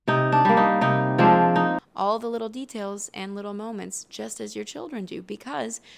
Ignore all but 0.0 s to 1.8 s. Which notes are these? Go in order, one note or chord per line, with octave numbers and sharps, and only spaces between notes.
C3 D#4
D4
G3 A#3
D#4
C3 D#4
F3 G#3 C4 D4
D#4